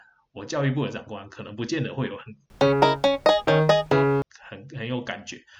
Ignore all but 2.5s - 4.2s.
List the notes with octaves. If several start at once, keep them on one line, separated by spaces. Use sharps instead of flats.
C#3 C#4
E4 A#4 D#5
C#4
G#4 D#5
D#3 C#4
G#4 D#5
C#3 E3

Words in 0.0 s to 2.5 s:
我教育部的长官可能不见得会有很